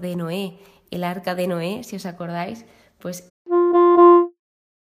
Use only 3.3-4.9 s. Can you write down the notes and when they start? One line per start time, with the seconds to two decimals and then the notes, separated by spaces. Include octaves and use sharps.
3.49 F4
3.73 F4
3.97 F4